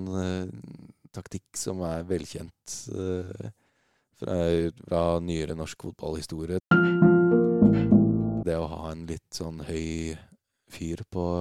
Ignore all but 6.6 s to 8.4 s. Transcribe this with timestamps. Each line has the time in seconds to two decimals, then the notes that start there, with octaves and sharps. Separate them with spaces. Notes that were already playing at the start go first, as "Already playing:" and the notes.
6.71 F3 F6
7.02 F3
7.31 A#3
7.62 A1
7.92 A1